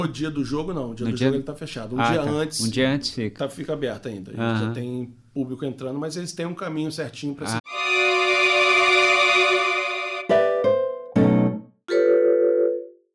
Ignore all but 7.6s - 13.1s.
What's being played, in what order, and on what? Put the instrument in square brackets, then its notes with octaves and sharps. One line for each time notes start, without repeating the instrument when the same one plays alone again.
[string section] F#4 D5 F5 C6 D6 D#6
[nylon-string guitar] G4 B4 D5 E5
C5
B2 F#3 A3 C#4 D#4 A4
[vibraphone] F4 G4 A4 B4 C#5